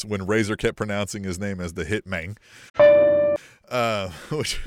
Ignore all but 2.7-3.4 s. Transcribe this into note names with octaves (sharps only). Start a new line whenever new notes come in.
D5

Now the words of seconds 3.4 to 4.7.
uh, which